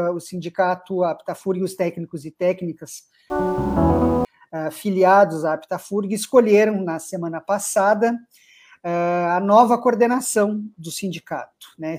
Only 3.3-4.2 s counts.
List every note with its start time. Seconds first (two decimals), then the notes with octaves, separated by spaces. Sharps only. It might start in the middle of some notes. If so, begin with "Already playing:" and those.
Already playing: D4 F#4
3.39 F#3
3.58 C#2
3.77 E2 C#4 E4
3.90 B3
3.96 E2
4.02 B3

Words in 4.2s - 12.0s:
uh, filiados à Aptafurg escolheram na semana passada uh, a nova coordenação do sindicato. Né,